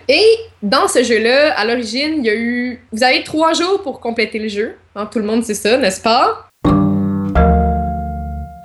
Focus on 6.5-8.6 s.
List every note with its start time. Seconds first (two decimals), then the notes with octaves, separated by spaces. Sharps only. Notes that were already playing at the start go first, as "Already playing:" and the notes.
6.65 G2 D#3 E3 D4 C#6 D6
7.35 D2 E3 F3 A#4 F5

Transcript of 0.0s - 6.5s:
Et dans ce jeu-là, à l'origine, il y a eu. Vous avez trois jours pour compléter le jeu. Hein, tout le monde sait ça, n'est-ce pas?